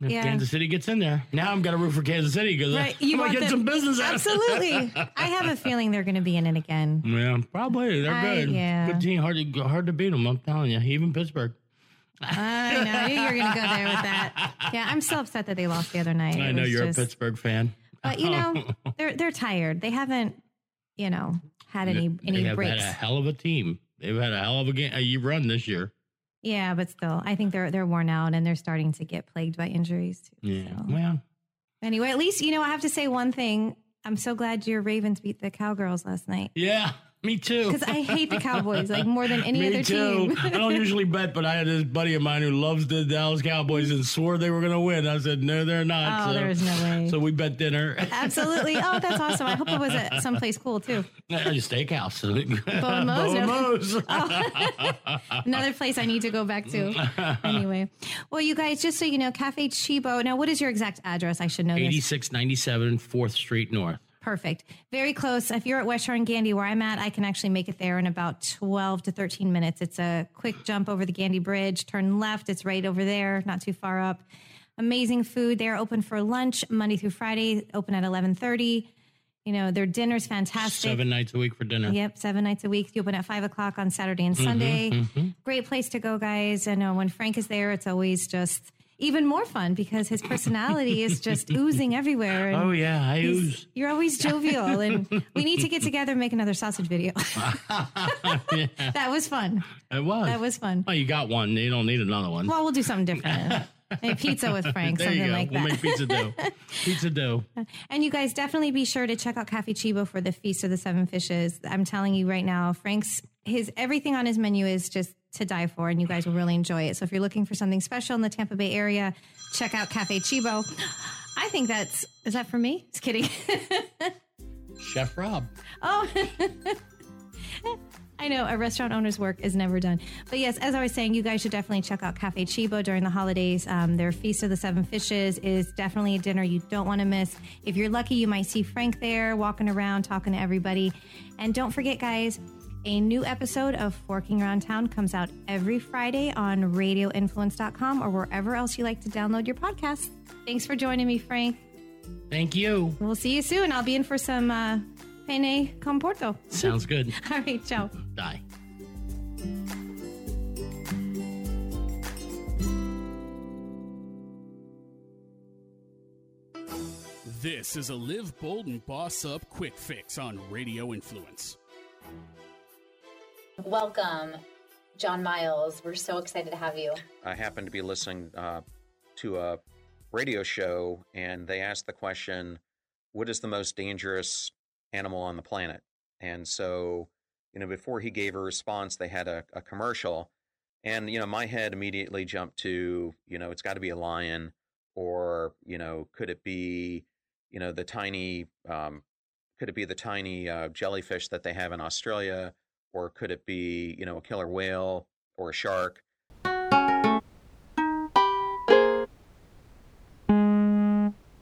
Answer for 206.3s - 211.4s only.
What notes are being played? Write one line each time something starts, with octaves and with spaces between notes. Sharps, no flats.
F#4
C#4
A#4
A3
D#4
G4 B5
A#3 G#4 C5
G#3